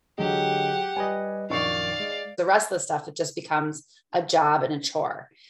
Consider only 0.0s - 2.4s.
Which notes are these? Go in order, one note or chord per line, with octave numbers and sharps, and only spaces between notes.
D3 F#3 G#3 G4 D#5 F#5
G3 B4 D#5 G#5
A#1 F#2 D#3 D#4 D5 F5 C#6
G#3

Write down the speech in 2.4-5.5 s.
the rest of the stuff that just becomes a job and a chore.